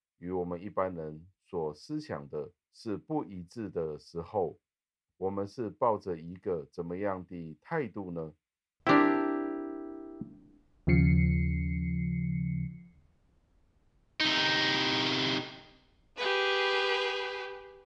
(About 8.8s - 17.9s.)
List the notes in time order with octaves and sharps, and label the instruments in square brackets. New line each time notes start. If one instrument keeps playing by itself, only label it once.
[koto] C4 D4 [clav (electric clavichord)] E4 G4 A#4
[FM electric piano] D#2 C#3 F3 C7 C#7
[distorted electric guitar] C3 D#4
[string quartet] G4 G#4 B4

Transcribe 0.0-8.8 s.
与我们一般人所思想的是不一致的时候，我们是抱着一个怎么样的态度呢？